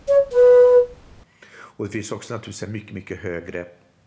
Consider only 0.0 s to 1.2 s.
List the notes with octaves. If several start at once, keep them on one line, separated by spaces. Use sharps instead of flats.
C#5
B4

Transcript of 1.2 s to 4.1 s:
Och det finns också naturligtvis en mycket, mycket högre